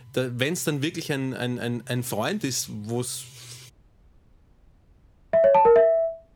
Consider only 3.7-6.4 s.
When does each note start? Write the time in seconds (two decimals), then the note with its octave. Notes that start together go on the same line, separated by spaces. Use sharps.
5.33 E5
5.44 C#5
5.55 A5
5.65 A#4
5.76 E5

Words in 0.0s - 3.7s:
wenn es dann wirklich ein, ein, ein, ein Freund ist, wo es